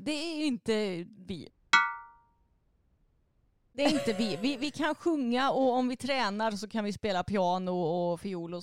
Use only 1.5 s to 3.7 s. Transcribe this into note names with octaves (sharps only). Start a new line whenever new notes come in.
A#5 D6 F6 F#6 B6 C#7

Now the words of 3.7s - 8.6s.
Det är inte vi. vi. Vi kan sjunga och om vi tränar så kan vi spela piano och fiol och